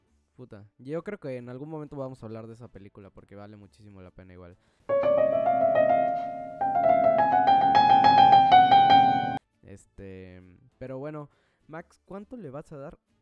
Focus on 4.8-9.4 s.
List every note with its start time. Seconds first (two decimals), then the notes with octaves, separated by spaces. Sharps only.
4.89 C#5
5.03 D5
5.18 D#5
5.32 E5
5.46 F5
5.61 E5
5.75 D#5
5.89 F5
6.61 G5
6.75 F5
6.84 E5
6.89 F5
7.04 E5
7.18 G#5
7.32 F#5
7.47 G5
7.61 G5
7.75 G#5
7.90 G5
8.04 G#5
8.18 G5
8.32 G5
8.52 F#5
8.71 G5
8.90 G5